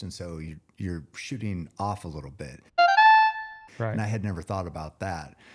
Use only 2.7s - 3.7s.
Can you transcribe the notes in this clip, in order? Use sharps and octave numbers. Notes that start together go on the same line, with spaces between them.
F5
G5
A5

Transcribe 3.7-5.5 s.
Right. And I had never thought about that.